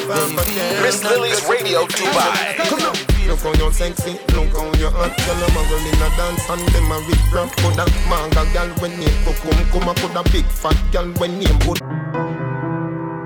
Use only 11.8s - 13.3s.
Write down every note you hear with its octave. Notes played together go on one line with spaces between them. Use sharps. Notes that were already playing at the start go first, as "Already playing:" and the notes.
Already playing: E2 C3 E3 C#5
D#3
E2 B4
C3
E3